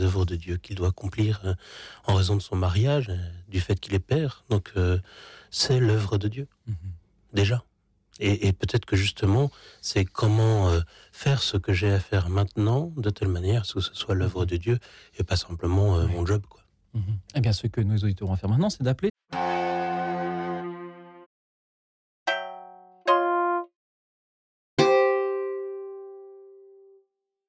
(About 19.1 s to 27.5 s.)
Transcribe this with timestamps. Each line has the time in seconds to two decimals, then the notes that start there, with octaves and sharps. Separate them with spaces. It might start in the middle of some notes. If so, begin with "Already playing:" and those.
19.33 F2 F3 F#5
22.27 F#3 E5 G5
23.07 F4 C#5 D#5 C6
24.79 G4 C5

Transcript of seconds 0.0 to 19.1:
œuvres de Dieu qu'il doit accomplir euh, en raison de son mariage, euh, du fait qu'il est père. Donc, c'est l'œuvre de Dieu, mhm. déjà. Et, et peut-être que justement, c'est comment faire ce que j'ai à faire maintenant de telle manière que ce soit l'œuvre de Dieu et pas simplement mon job, quoi. Eh bien, ce que nos auditeurs vont faire maintenant, c'est d'appeler.